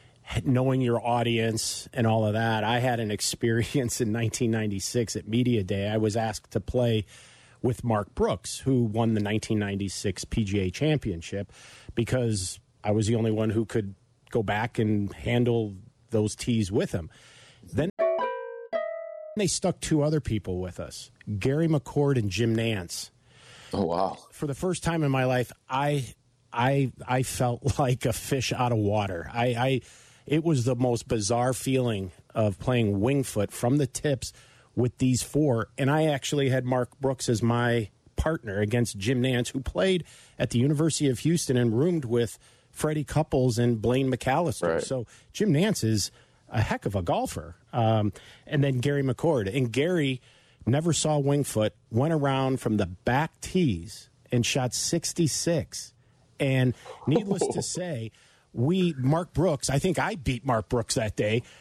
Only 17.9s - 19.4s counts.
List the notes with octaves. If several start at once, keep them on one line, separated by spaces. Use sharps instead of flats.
F#4 D5 E5
A#4 C5 B5
D#5 E5